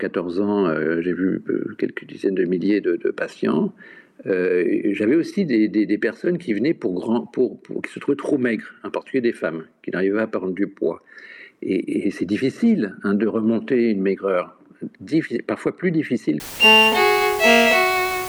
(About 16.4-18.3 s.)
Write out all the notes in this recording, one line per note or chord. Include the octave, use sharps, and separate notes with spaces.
A3 F7
F#4 G#4
A#3 E5
F#4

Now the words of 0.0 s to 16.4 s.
14 ans, j'ai vu quelques dizaines de milliers de patients, euh, j'avais aussi des, personnes qui venaient pour, grand, pour, pour, qui se trouvaient trop maigres, en particulier des femmes, qui n'arrivaient pas à prendre du poids. Et, c'est difficile hein, de remonter une maigreur, Diffi parfois plus difficile